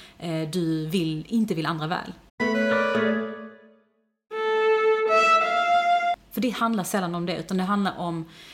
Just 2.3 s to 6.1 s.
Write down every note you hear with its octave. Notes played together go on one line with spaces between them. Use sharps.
A3 B3 B5
B4 C#5
A#4 D5 D6
A3 G#4 C#5 D5
A4
E5
F5